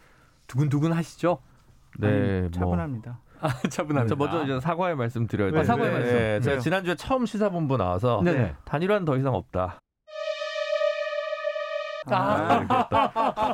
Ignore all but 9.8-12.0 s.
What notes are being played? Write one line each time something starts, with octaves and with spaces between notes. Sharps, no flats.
D5 D#5